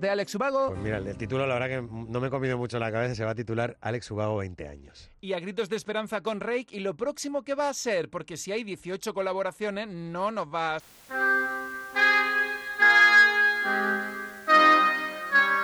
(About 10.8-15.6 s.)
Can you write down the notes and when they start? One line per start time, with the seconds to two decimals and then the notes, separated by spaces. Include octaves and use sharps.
11.10 C4 G4
11.95 C4 G4 G#4 G#5
12.79 A#3 F4 G#4 G#5
13.63 G#3 C4 G4
14.48 G3 C4 D#4 F4 D#5
15.32 G3 C#4 C#5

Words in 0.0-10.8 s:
de Alex Ubago? Pues mira, el título la verdad que no me he comido mucho la cabeza, se va a titular Alex Ubago 20 años. Y a gritos de esperanza con Rake, ¿y lo próximo que va a ser? Porque si hay 18 colaboraciones, ¿no nos va a